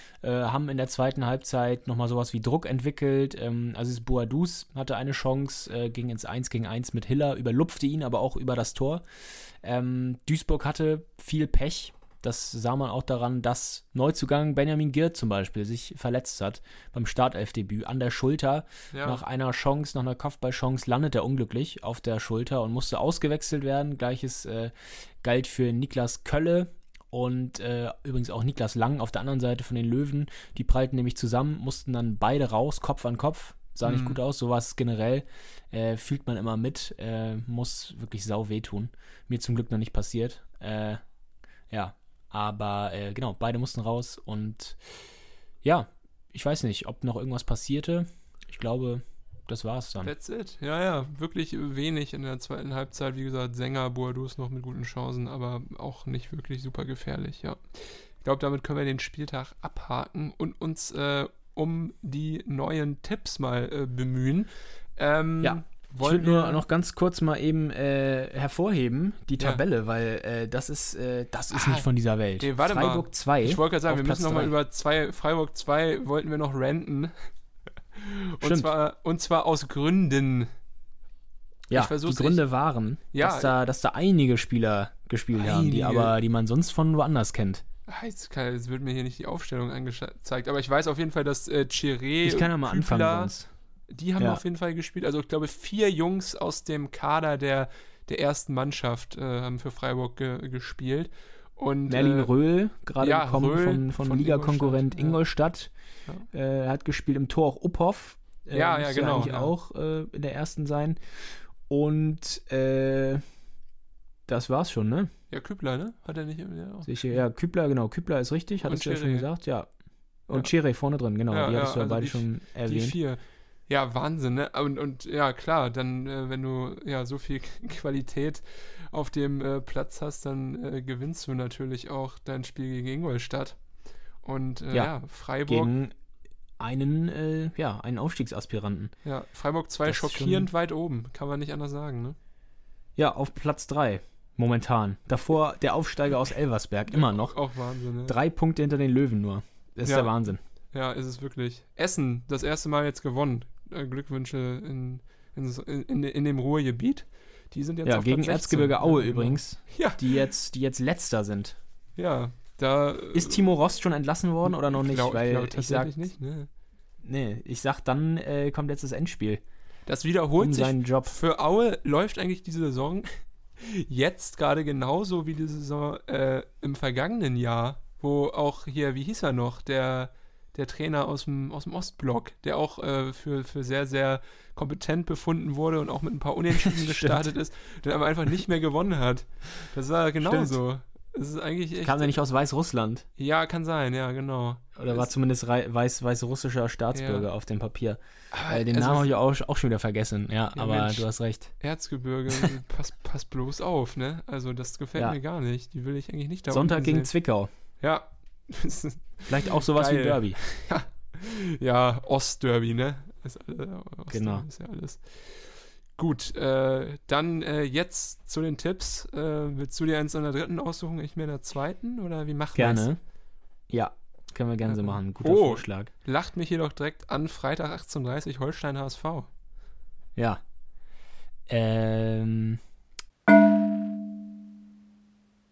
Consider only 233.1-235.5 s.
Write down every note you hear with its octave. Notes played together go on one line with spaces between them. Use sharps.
G#3 D4 E5